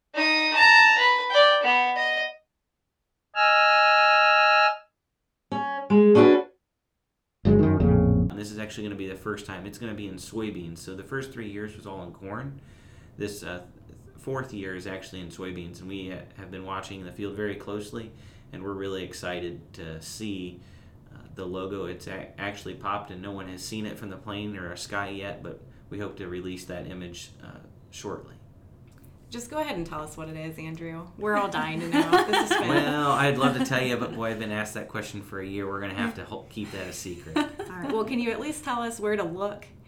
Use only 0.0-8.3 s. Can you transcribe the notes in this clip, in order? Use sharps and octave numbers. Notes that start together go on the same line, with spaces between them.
D#4 D#6
A5 A#5
B4
D5 G5
B3
D#5
D#5 G#5 E6 F6
C#4
G#3
C#4 D4 F#4 G4 B4
G1 F#3 G#3
F#2 D#3
A1 F2 A#2 C#3